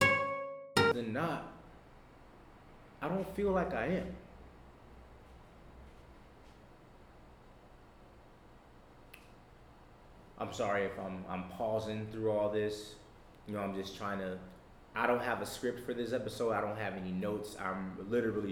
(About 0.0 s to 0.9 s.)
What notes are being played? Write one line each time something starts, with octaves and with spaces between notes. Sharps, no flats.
C#5
A#4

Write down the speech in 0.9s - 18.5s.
than not, I don't feel like I am. I'm sorry if I'm I'm pausing through all this. You know, I'm just trying to. I don't have a script for this episode. I don't have any notes. I'm literally